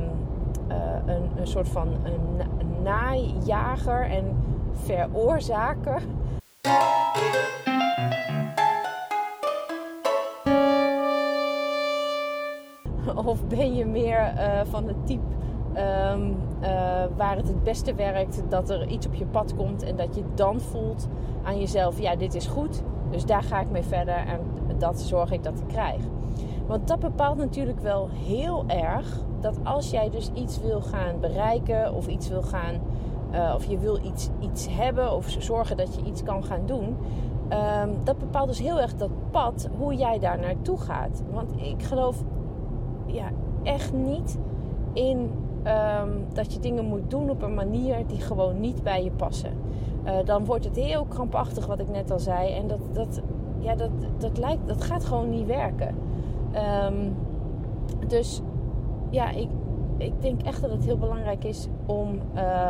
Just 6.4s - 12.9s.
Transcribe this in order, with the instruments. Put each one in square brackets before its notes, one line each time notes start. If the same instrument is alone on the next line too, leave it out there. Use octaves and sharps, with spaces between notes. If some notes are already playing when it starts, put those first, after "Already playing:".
[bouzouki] C#4 D#4 F4 [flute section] G#5 A#5 B5
[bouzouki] E5
C#3 A3 G#4
[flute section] B4 D5 [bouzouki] C5
[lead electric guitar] C4
F5
B2
E5
D2
[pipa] G#4 E5 G5 A5
F#5
G#4
D5 D#5
E4
A4 C#5 E5 B5
[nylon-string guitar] C#4 [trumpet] D5
[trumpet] D5